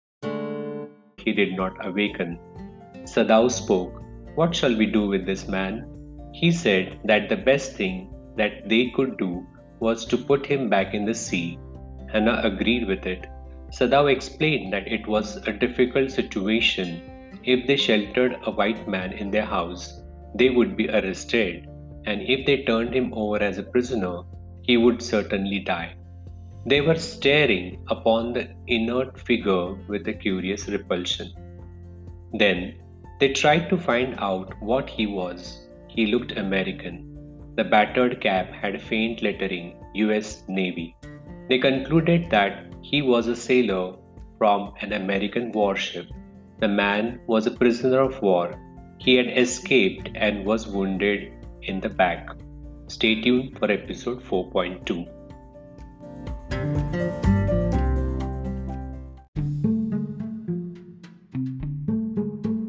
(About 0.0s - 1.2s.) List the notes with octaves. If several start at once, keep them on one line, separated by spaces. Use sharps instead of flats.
D3 G#3 A3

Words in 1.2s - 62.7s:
he did not awaken. Sadao spoke. What shall we do with this man? He said that the best thing that they could do was to put him back in the sea. Hana agreed with it. Sadao explained that it was a difficult situation. If they sheltered a white man in their house, they would be arrested, and if they turned him over as a prisoner, he would certainly die. They were staring upon the inert figure with a curious repulsion. Then they tried to find out what he was. He looked American. The battered cap had faint lettering US Navy. They concluded that he was a sailor from an American warship. The man was a prisoner of war. He had escaped and was wounded in the back. Stay tuned for episode 4.2.